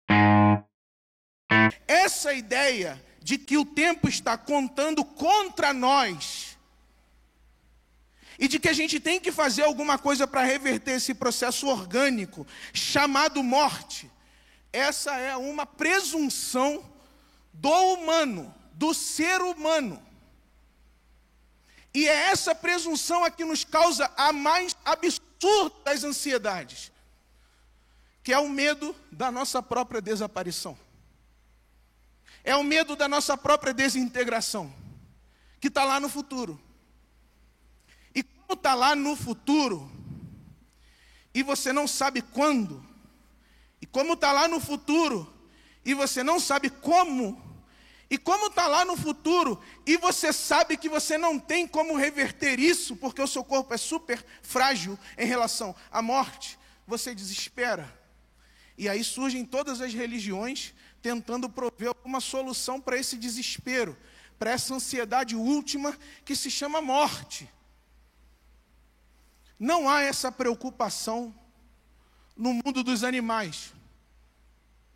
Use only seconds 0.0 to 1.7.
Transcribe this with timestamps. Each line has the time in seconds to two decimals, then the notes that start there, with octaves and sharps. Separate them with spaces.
0.10 G#2 G#3
1.51 A2 A3